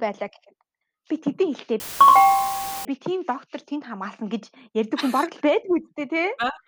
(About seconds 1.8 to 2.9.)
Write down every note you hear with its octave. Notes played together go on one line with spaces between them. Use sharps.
C#6
C6
G5